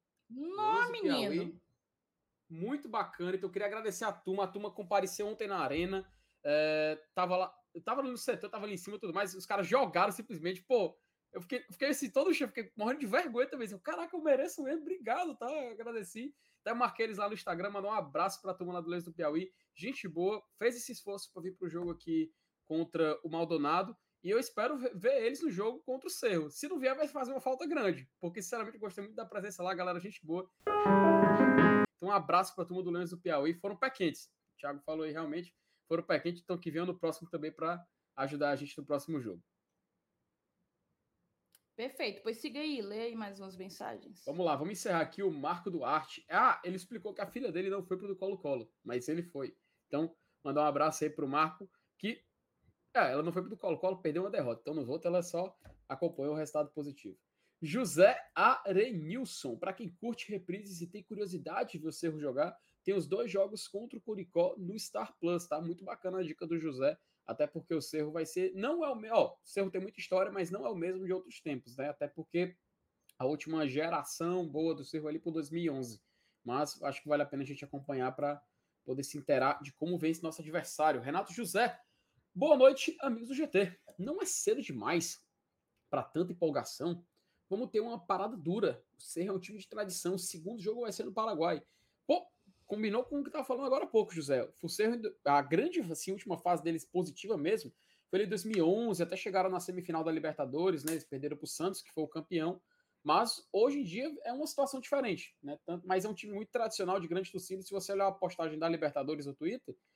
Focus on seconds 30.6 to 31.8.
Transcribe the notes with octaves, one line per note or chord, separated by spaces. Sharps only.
G#4
G3
E4
G#3
C4
G#3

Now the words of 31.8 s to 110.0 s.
Então, um abraço para a turma do Leões do Piauí. Foram pé quentes. O Thiago falou aí, realmente. Foram pé quentes. Então, que venham no próximo também para ajudar a gente no próximo jogo. Perfeito. Pois siga aí, lê aí mais umas mensagens. Vamos lá, vamos encerrar aqui o Marco Duarte. Ah, ele explicou que a filha dele não foi para o Colo-Colo, mas ele foi. Então, mandar um abraço aí para o Marco, que é, ela não foi pro Colo-Colo, perdeu uma derrota. Então, no voto, ela só acompanhou o resultado positivo. José Arenilson. Para quem curte reprises e tem curiosidade de Cerro jogar, tem os dois jogos contra o Curicó no Star Plus, tá? Muito bacana a dica do José, até porque o Cerro vai ser. Não é o mesmo. O Cerro tem muita história, mas não é o mesmo de outros tempos, né? Até porque a última geração boa do Cerro ali por 2011. Mas acho que vale a pena a gente acompanhar para poder se interar de como esse nosso adversário. Renato José Boa noite, amigos do GT. Não é cedo demais para tanta empolgação. Vamos ter uma parada dura. O Cerro é um time de tradição. O segundo jogo vai ser no Paraguai. Pô, combinou com o que estava falando agora há pouco, José. O Cerro, a grande assim, última fase deles positiva mesmo foi em 2011, até chegaram na semifinal da Libertadores, né? Eles perderam para o Santos, que foi o campeão. Mas hoje em dia é uma situação diferente, né? Mas é um time muito tradicional de grande torcida. Se você olhar a postagem da Libertadores no Twitter,